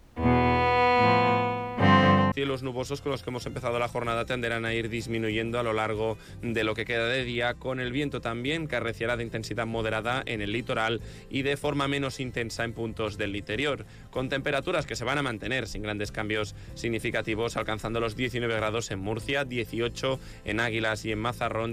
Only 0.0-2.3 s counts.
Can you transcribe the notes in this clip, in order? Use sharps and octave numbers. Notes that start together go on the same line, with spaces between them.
E2 B2 B3
A2 F3
G2 D3 F3 C4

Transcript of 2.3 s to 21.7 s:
cielos nubosos con los que hemos empezado la jornada tenderán a ir disminuyendo a lo largo de lo que queda de día con el viento también que arreciará de intensidad moderada en el litoral y de forma menos intensa en puntos del interior, con temperaturas que se van a mantener sin grandes cambios significativos alcanzando los 19 grados en Murcia, 18 18 en Águilas y en Mazarrón,